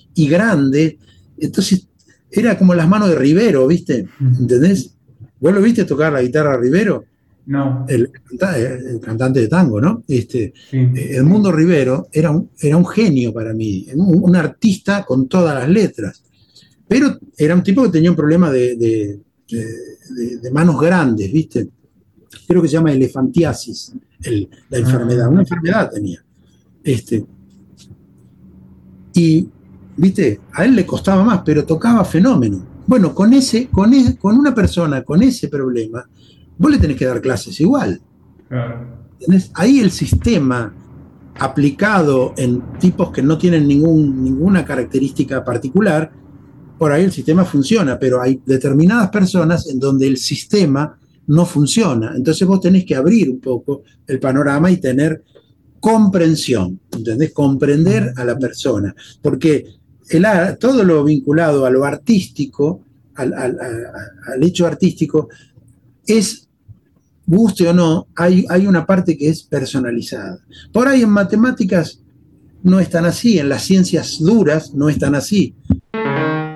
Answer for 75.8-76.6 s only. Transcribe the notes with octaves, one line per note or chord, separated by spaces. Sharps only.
A3
C#3
D#3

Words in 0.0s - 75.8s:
y grande. Entonces era como las manos de Rivero, ¿viste? ¿Entendés? ¿Vos lo viste tocar la guitarra Rivero? No. El, cantante de tango, ¿no? Este, eh, Edmundo Rivero era un, era un genio para mí, un, artista con todas las letras. Pero era un tipo que tenía un problema de, manos grandes, ¿viste? Creo que se llama elefantiasis, la ah. enfermedad. Una enfermedad tenía. Este, y, ¿viste? A él le costaba más, pero tocaba fenómeno. Bueno, con, ese, con, con una persona con ese problema, vos le tenés que dar clases igual. Ahí el sistema aplicado en tipos que no tienen ningún, ninguna característica particular, por ahí el sistema funciona, pero hay determinadas personas en donde el sistema no funciona. Entonces vos tenés que abrir un poco el panorama y tener comprensión, ¿entendés? Comprender a la persona. Porque el, todo lo vinculado a lo artístico, al, al hecho artístico, es guste o no, hay, hay una parte que es personalizada. Por ahí en matemáticas no están así, en las ciencias duras no están así,